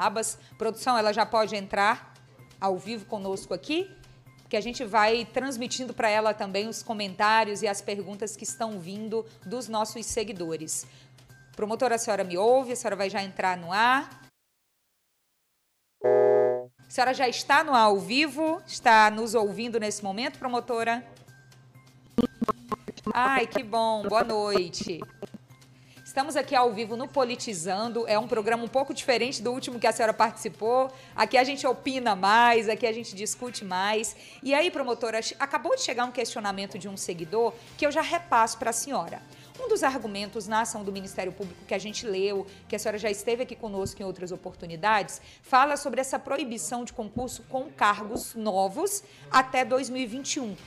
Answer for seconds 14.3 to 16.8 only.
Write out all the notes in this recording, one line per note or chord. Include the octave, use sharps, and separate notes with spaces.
B2 G#4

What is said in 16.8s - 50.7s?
A senhora já está no ar ao vivo? Está nos ouvindo nesse momento, promotora? Ai, que bom. Boa noite. Estamos aqui ao vivo no Politizando. É um programa um pouco diferente do último que a senhora participou. Aqui a gente opina mais, aqui a gente discute mais. E aí, promotora, acabou de chegar um questionamento de um seguidor que eu já repasso para a senhora. Um dos argumentos na ação do Ministério Público que a gente leu, que a senhora já esteve aqui conosco em outras oportunidades, fala sobre essa proibição de concurso com cargos novos até 2021.